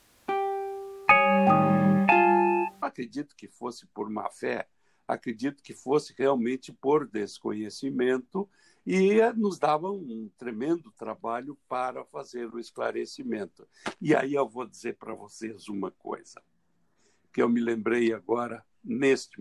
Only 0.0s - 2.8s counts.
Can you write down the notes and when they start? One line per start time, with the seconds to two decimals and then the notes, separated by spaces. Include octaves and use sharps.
0.29 G4
1.09 G3 C#5 G#5 D#6 C#7
1.47 A2 D#3 G5 D#6
2.09 F4 F5 G#5 A5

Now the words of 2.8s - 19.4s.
acredito que fosse por má fé, acredito que fosse realmente por desconhecimento e nos dava um tremendo trabalho para fazer o esclarecimento. E aí eu vou dizer para vocês uma coisa que eu me lembrei agora, neste